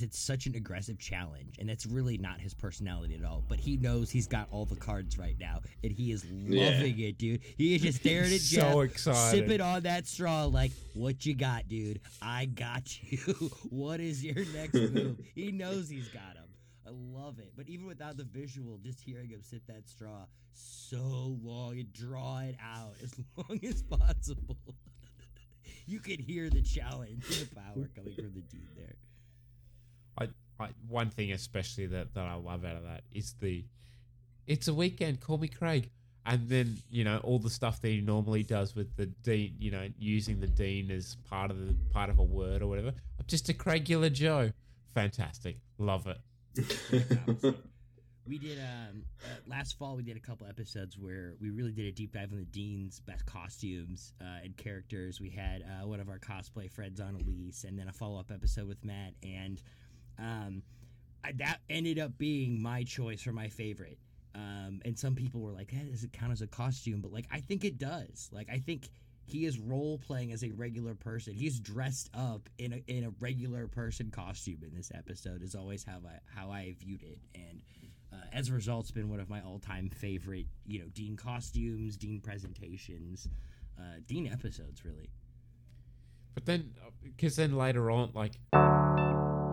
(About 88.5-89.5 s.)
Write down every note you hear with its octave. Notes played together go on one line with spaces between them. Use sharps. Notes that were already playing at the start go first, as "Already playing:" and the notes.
D2 D3 F#3 A5
A5